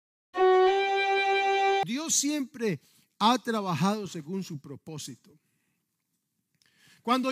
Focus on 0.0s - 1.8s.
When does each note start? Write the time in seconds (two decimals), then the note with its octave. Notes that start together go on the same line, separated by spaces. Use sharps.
0.36 F#4
0.66 G4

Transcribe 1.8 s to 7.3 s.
Dios siempre ha trabajado según su propósito. Cuando